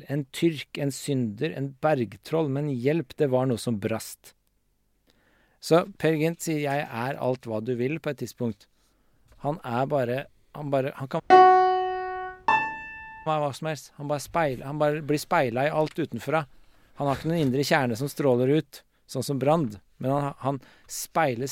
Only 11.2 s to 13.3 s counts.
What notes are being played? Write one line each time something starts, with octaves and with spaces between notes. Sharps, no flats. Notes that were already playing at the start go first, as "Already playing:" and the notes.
F#4
A5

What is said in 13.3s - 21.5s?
være hva som helst. Han bare, speil, han bare blir speila i alt utenfra. Han har ikke noen indre kjerne som stråler ut, sånn som Brand, men han, han speiles